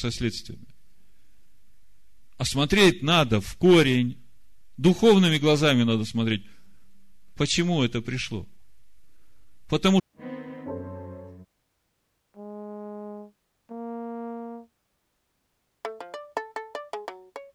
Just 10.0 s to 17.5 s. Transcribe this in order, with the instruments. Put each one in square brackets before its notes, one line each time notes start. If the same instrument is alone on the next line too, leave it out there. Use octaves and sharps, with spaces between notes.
[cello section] D#3 B3 C4
[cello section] F#2 [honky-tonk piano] C#4 A4 C5
[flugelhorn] G#3
A#3
[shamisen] A3
F3
D5
A4
A4
D5
G#3
F#3
C#5